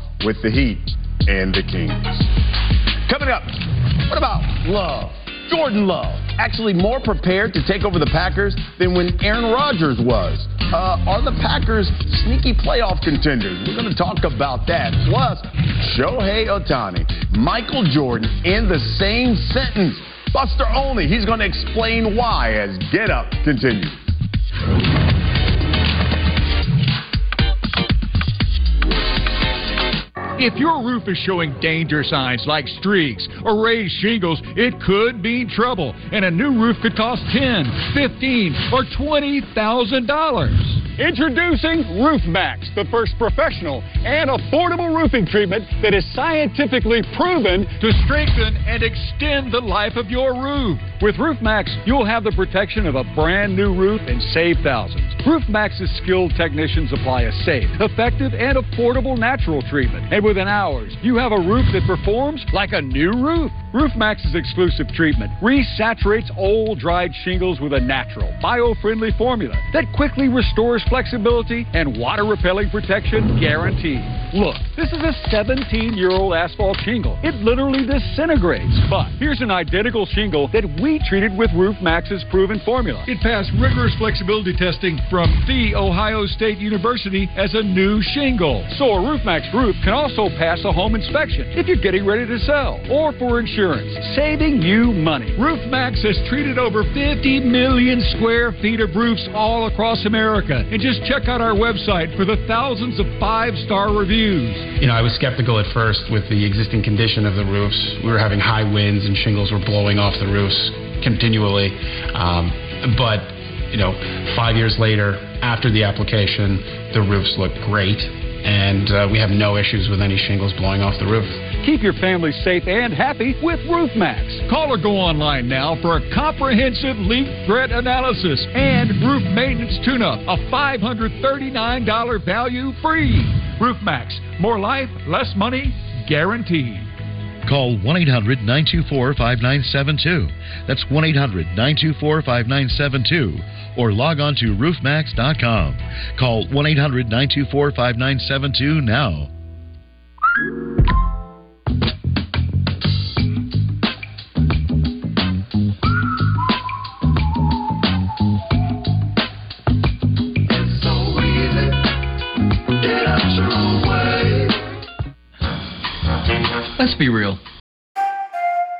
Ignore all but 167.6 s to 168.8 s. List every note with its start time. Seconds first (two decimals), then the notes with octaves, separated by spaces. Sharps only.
167.96 G5
168.33 F5